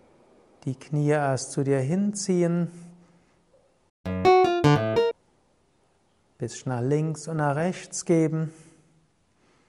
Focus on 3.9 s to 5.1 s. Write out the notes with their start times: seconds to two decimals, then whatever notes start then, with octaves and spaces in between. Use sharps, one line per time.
4.06 F#2
4.25 F#4
4.44 F4
4.64 D3
4.76 A2
4.96 A#4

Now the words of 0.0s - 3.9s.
die Knie erst zu dir hinziehen,